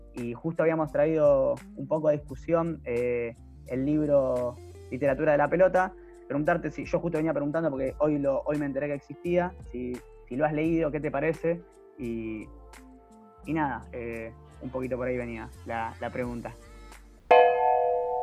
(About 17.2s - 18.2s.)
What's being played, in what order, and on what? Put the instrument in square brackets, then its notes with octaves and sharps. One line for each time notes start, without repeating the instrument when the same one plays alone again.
[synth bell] B4 D#5 F5 F#5 A5